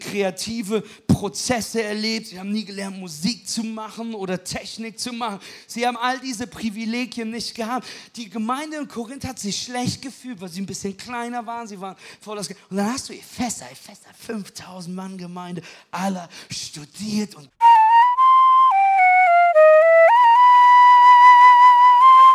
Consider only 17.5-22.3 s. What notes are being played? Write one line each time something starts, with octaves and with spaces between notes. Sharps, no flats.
A#5
A5
A#5
B5
C6
G5
F#5
F5
D#5
E5
A#5
B5
A#5
B5
C6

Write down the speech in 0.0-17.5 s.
kreative Prozesse erlebt. Sie haben nie gelernt, Musik zu machen oder Technik zu machen. Sie haben all diese Privilegien nicht gehabt. Die Gemeinde in Korinth hat sich schlecht gefühlt, weil sie ein bisschen kleiner waren. Sie waren voll das. Und dann hast du Epheser, Epheser, 5000 Mann Gemeinde, alle studiert und